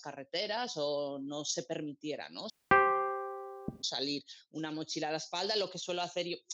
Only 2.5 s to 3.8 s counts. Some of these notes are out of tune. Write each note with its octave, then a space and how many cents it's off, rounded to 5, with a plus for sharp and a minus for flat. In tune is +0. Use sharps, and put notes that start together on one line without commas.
G4 +0 C5 +0